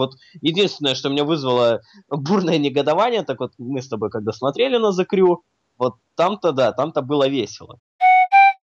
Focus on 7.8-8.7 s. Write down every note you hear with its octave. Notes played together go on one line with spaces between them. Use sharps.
F#5
G5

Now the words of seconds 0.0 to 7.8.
Вот единственное, что меня вызвало бурное негодование, так вот мы с тобой когда смотрели на закрю, вот там-то, да, там-то было весело.